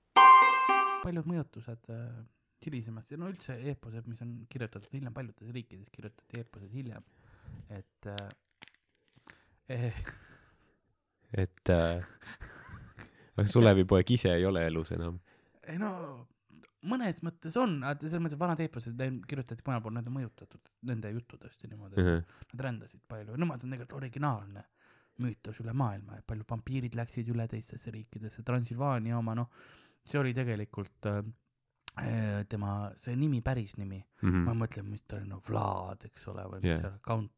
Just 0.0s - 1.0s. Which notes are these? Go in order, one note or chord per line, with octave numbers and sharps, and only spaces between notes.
G4 C6
C5
G4